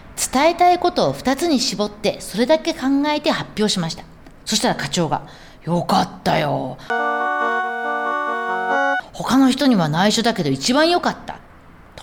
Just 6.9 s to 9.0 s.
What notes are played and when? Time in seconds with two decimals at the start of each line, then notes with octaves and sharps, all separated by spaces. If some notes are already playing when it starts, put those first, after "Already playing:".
Already playing: A#3 F#5
6.98 D4
7.19 F#4
7.40 A#3
7.63 A#3
7.83 D4
8.05 F#4
8.27 A#3
8.48 F#3
8.69 C#4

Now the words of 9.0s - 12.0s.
他の人には内緒だけど一番よかった」